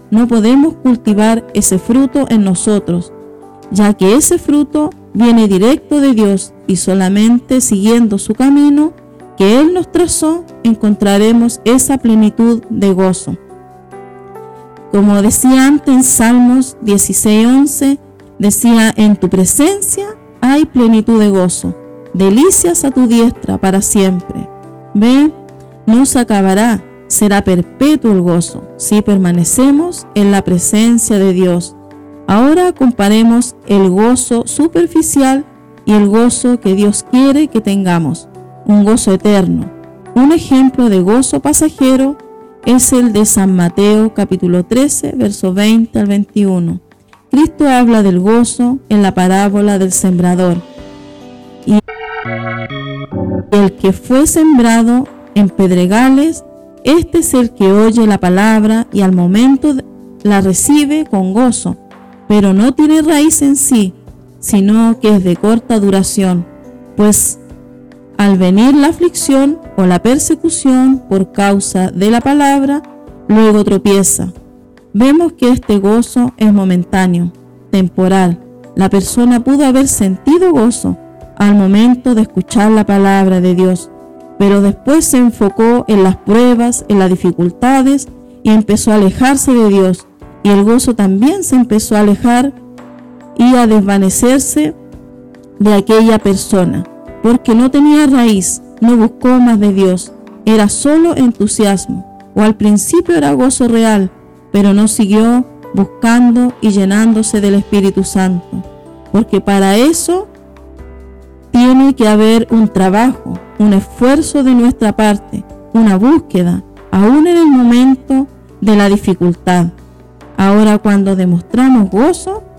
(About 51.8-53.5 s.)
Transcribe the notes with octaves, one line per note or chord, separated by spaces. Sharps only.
A4 F#5 G5 A#5
A#2 C#5 E5 F#5
C#3 D#5 C#6
F#2 A2 F#3 C4 D4